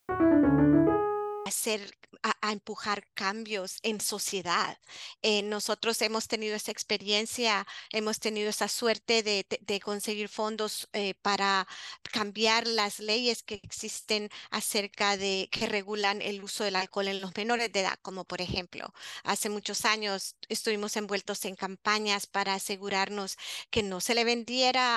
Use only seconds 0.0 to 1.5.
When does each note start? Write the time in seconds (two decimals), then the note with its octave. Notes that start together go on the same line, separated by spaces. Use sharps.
0.09 F#4
0.20 E4
0.31 D4
0.43 D2 D3 A3 C#4
0.58 D4
0.73 E4
0.87 G#4